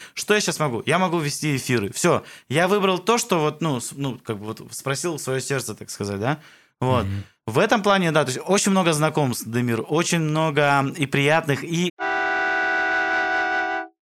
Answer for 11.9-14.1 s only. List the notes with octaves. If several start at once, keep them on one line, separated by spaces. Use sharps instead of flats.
E4 G4 F#5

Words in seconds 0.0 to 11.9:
Что я сейчас могу? Я могу вести эфиры. Все. Я выбрал то, что вот, ну, ну, как бы вот спросил свое сердце, так сказать, да? Вот. В этом плане, да, то есть очень много знакомств, Демир, очень много и приятных, и,